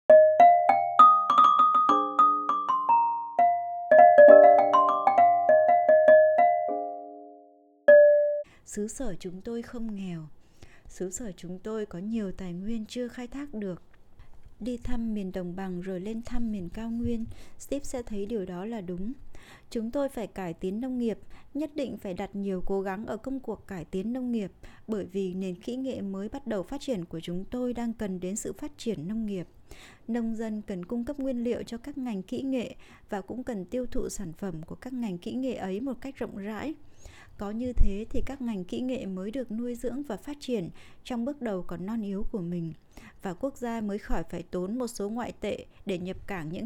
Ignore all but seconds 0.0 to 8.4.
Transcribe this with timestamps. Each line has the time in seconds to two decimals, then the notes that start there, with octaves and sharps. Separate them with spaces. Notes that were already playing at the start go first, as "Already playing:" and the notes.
0.10 D#5
0.40 F5
0.69 G5
0.99 D#6
1.30 D6
1.38 D#6
1.44 D6
1.59 D#6
1.75 D#6
1.89 D4 G#4 C5 D6
2.19 D#6
2.49 D6
2.69 C6
2.89 A#5
3.39 F5
3.91 D#5
3.98 F5
4.18 D5
4.28 D4 G4 A#4 D#5
4.44 F5
4.59 G5
4.74 C6
4.89 D6
5.07 G5
5.18 F5
5.49 D#5
5.68 F5
5.89 D#5
6.08 D#5
6.38 F5
6.68 D4 G#4 C5
7.88 D5